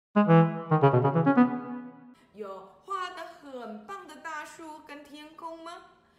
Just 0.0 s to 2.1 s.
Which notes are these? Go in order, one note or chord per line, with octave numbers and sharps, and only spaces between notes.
G#3
E3
D#3
C#3
B2
C#3
E3
C#4
B3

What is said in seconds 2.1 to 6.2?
有画的很棒的大树跟天空吗？